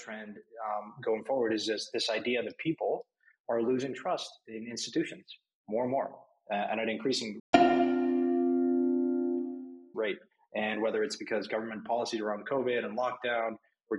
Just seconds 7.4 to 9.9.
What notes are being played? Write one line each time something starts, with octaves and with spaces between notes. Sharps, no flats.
C4 D4 F4 F5